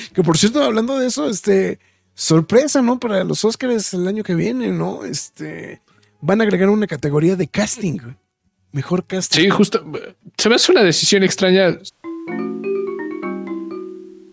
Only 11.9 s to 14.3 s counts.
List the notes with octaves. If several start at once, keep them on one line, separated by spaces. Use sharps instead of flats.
E4
F3 A3 C#4 F4
F#4
G4
F#4
F4
D#4
F4
G3 C4 F4
E4
F#4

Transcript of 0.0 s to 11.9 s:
Que por cierto, hablando de eso, este. Sorpresa, ¿no? Para los Oscars el año que viene, ¿no? Este. Van a agregar una categoría de casting. Mejor casting. Sí, justo. Se me hace una decisión extraña.